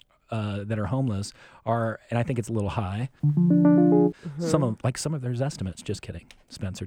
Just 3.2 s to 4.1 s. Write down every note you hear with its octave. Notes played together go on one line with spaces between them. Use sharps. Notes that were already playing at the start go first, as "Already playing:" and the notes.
D3
F3
D4
D4
F4
G#4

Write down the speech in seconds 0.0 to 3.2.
uh, that are homeless are, and I think it's a little high.